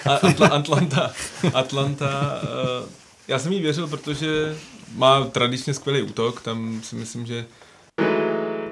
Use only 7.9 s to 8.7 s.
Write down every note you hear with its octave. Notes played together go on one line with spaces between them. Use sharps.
E3 F#3 G#3 A3 D#4 B4